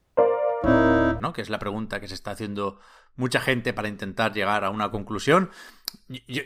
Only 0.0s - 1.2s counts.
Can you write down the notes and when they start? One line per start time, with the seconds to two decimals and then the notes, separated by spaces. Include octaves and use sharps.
0.17 A#4 C5 D5 F5
0.64 D1 C4 D#4 E4 C#5